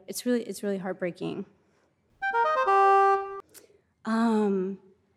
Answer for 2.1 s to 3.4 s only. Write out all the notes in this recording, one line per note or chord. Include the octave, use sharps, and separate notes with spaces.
G5
A#4
D#5
C5
G4